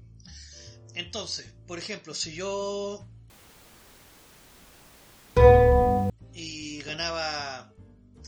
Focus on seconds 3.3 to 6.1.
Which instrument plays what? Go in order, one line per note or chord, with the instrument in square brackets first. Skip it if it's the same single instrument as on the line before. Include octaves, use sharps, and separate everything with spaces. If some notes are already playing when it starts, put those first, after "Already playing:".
[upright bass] D1 [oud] B3
[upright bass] G2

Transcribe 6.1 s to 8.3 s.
y ganaba,